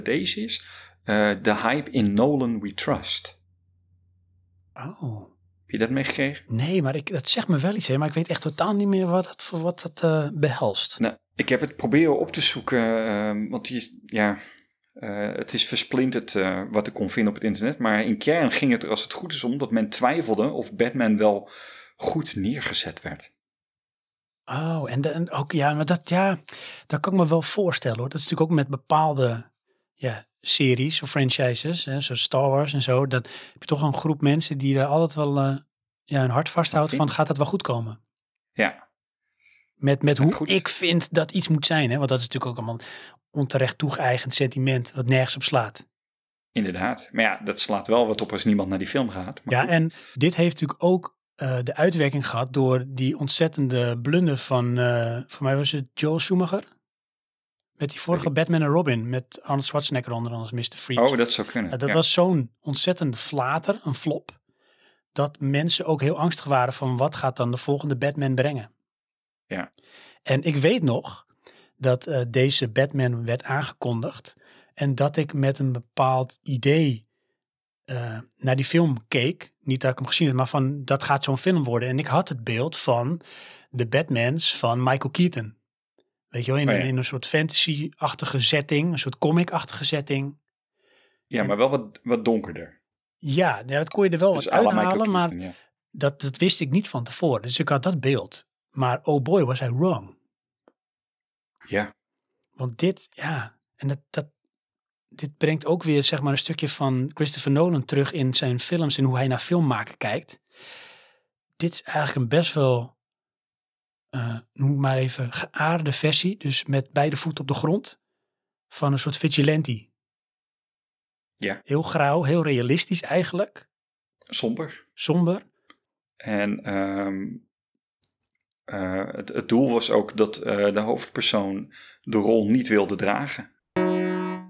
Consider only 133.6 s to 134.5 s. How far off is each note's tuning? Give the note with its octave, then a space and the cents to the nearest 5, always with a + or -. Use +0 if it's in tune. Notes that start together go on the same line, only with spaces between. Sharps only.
F#3 -15 D#4 +35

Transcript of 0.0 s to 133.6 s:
deze is, eh, de hype in Nolan We Trust. Oh. Heb je dat meegekregen? Nee, maar ik, dat zegt me wel iets, hè, maar ik weet echt totaal niet meer wat dat, voor wat dat eh, behelst. Nou, ik heb het proberen op te zoeken, ehm, want die ja, eh, het is versplinterd eh, wat ik kon vinden op het internet. Maar in kern ging het er als het goed is om dat men twijfelde of Batman wel goed neergezet werd. Oh, en, de- en ook, ja, maar dat, ja, dat kan ik me wel voorstellen hoor. Dat is natuurlijk ook met bepaalde ja, series of franchises, hè, zoals Star Wars en zo. Dat heb je toch een groep mensen die daar altijd wel eh, ja, hun hart vasthoudt van, gaat dat wel goed komen? Ja, Met, met hoe Goed. ik vind dat iets moet zijn, hè? want dat is natuurlijk ook allemaal onterecht toegeëigend sentiment, wat nergens op slaat. inderdaad. Maar ja, dat slaat wel wat op als niemand naar die film gaat. Maar Ja, goed. en dit heeft natuurlijk ook eh, de uitwerking gehad door die ontzettende blunder van, eh voor mij was het Joel Schumacher. Met die vorige Batman en Robin, met Arnold Schwarzenegger onder als Mr. Freeze. Oh, dat zou kunnen. Ja, dat ja. was zo'n ontzettende flater, een flop, dat mensen ook heel angstig waren van wat gaat dan de volgende Batman brengen. Ja. En ik weet nog dat eh, deze Batman werd aangekondigd en dat ik met een bepaald idee eh, naar die film keek, niet dat ik hem gezien heb, maar van dat gaat zo'n film worden. En ik had het beeld van de Batmans van Michael Keaton. Weet je wel, in, Oh ja. in een soort fantasy-achtige setting, een soort comic-achtige setting. Ja, maar wel wat, wat donkerder. Ja, ja, dat kon je er wel Dus wat Michael uithalen, maar Keaton, ja. dat, dat wist ik niet van tevoren. Dus ik had dat beeld. Maar oh boy, was hij wrong. Ja, Want dit, ja, en dat, dat, dit brengt ook weer zeg maar een stukje van Christopher Nolan terug in zijn films en hoe hij naar filmmaken kijkt. Dit is eigenlijk een best wel, eh, noem het maar even, geaarde versie, dus met beide voeten op de grond, van een soort vigilante. Ja. Heel grauw, heel realistisch eigenlijk, somber. somber. En ehm, eh, het, het doel was ook dat eh, de hoofdpersoon de rol niet wilde dragen.